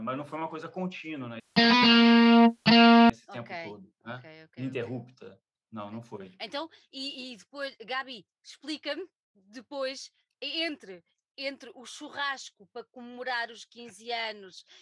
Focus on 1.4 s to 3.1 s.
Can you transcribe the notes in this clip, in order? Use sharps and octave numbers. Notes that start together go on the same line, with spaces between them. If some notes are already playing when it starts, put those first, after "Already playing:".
A#3
B3
A#3
A3
A#3